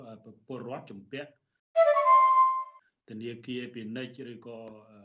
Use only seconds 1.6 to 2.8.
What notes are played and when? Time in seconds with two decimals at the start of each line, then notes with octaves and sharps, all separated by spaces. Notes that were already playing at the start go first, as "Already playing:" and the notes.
1.76 E5
1.85 D5
1.95 C#6
2.05 C6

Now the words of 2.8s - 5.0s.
ធនាគារពាណិជ្ជឬក៏